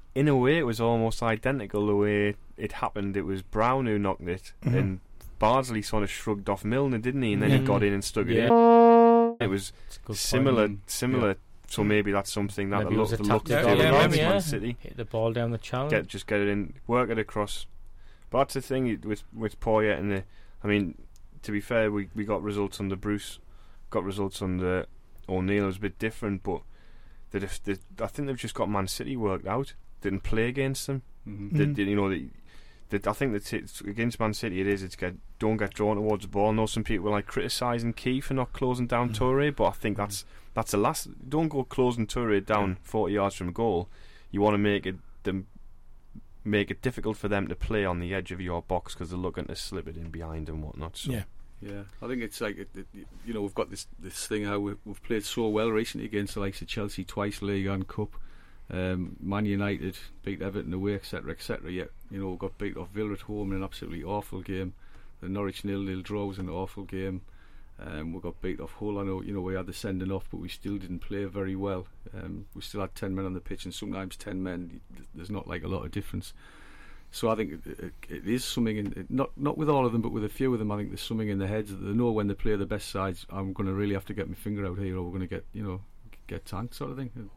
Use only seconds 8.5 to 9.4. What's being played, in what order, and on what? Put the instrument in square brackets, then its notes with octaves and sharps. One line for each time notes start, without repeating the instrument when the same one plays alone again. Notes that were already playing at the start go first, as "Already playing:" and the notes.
Already playing: [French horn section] A#3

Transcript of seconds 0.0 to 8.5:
in a way it was almost identical the way it happened. It was Brown who knocked it, Mhm. and Bardsley sort of shrugged off Milner, didn't he? And then Yeah. he got in and stuck it in.